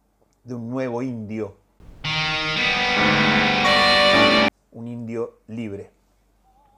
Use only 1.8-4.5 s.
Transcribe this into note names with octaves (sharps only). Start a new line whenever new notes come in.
D#3
G3 B3
D2 G#2
D5 C#6 A#6
A2 C#4 D4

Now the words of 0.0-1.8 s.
de un nuevo indio,